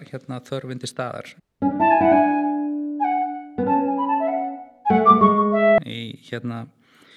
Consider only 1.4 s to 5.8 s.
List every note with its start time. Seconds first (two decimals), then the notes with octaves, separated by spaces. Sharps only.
1.62 C#4
1.71 D4
1.80 E4 A5
1.91 G#5
2.00 E4 F#5
2.11 D4 G#5
3.00 G#5
3.04 F#5
3.58 B3
3.66 C#4 A5
3.86 G#5
3.97 B5
4.08 A5
4.20 E5
4.28 F#5
4.85 G#5
4.90 A3 F#5
5.06 D6
5.10 A3
5.21 G#3 C#6
5.37 C#6
5.52 E5